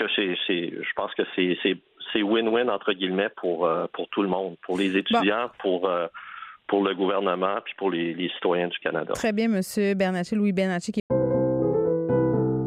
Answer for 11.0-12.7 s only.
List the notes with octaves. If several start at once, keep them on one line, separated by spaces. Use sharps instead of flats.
C2 C5
B4
C2 C5
E3 G#4
A4
E3 B4
C2 B4
C2 A4